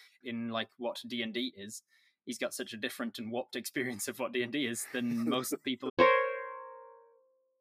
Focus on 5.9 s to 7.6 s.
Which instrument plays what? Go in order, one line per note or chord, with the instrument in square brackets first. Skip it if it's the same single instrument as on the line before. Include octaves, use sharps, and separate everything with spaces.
[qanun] A#4 C5 C#5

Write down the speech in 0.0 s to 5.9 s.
in like what D&D is. He's got such a different and warped experience of what D&D is than most people